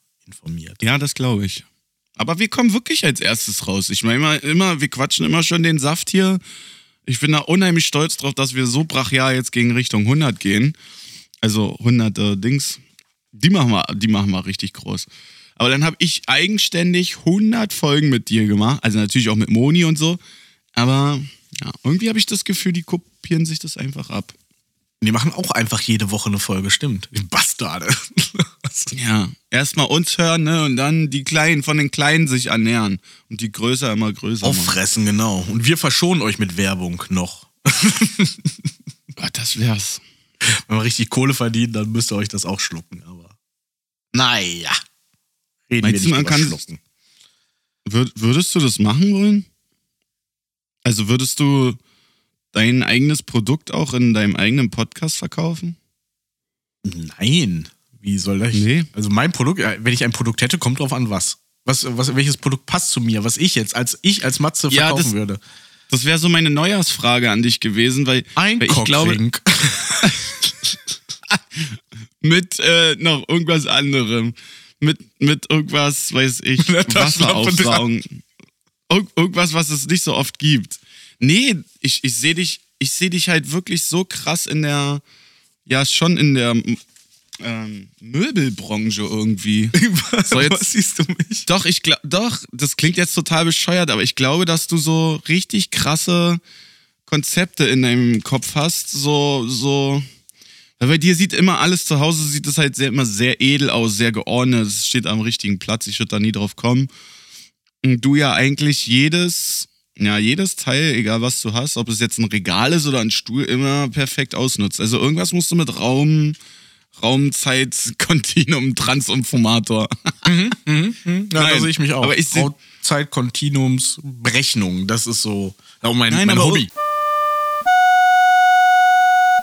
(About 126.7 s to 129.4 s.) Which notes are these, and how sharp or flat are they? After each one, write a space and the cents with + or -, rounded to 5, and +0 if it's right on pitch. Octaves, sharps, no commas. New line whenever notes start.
D5 +25
F#5 -15